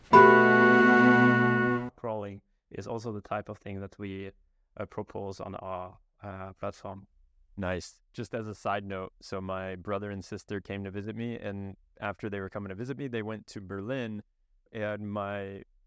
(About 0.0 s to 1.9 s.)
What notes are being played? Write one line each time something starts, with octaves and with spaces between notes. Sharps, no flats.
B2 A3 F#4 G4 B5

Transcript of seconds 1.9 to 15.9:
crawling is also the type of thing that we uh, propose on our uh, platform. Nice. Just as a side note, so my brother and sister came to visit me, and after they were coming to visit me, they went to Berlin, and my